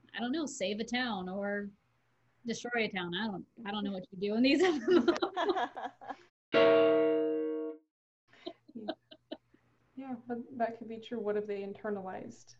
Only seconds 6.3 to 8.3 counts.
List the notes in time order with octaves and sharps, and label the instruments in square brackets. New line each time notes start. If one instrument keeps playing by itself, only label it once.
[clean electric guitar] D#4 A#4 C#5 E5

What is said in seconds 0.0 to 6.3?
i don't know save a town or destroy a town. I don't I don't know what you do in these